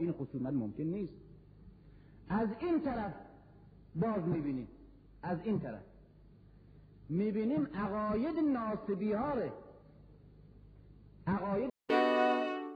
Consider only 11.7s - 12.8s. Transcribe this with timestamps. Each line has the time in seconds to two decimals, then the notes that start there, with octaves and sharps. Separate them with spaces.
11.90 B3 D4 F#4 G4 A4 D#5